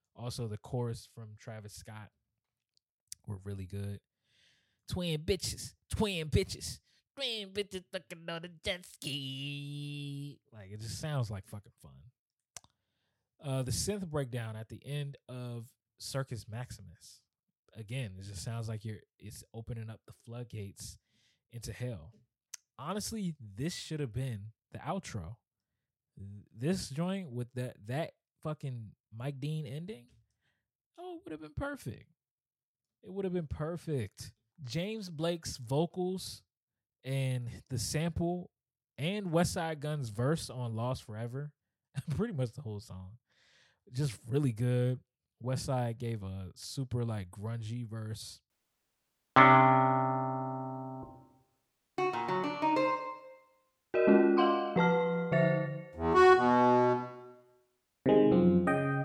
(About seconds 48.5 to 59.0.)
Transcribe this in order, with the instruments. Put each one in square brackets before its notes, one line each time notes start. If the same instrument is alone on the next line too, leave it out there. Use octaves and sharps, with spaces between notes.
[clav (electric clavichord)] C3 C#4 D4
[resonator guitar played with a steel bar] F#4
A#2
F#3
D4
D#4
C5
[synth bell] F#4 A#4 D5 D#5
G#3 C#4 F4
D#5 F5 F#5 C6 D6
F3 B4 A5 F6
D3 F3 C5 E5 A6 A#6
[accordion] E2
F#4
B2
[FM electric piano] C3 D#3 G#3
F#2 F3 C4
C#3 D#5 G5